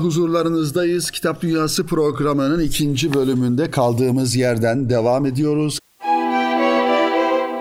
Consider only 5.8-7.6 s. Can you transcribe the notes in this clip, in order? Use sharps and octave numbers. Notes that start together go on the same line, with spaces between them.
B3 E4 G4 G#5
G5
C#5
D5
C5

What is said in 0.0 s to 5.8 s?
huzurlarınızdayız. Kitap Dünyası programının ikinci bölümünde kaldığımız yerden devam ediyoruz.